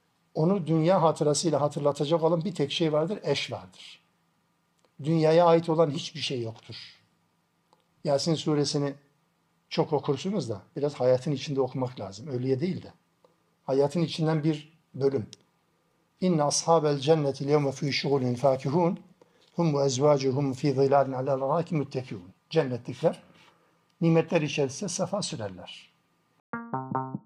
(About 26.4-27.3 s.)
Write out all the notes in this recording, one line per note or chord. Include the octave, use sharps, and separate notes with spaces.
A#3
C3
C3